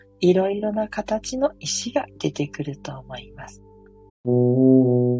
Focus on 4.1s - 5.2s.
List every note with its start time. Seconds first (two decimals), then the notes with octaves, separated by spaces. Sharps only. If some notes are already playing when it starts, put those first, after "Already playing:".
4.26 B2
4.54 C3
4.83 B2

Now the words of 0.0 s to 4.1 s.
いろいろな形の石が出てくると思います。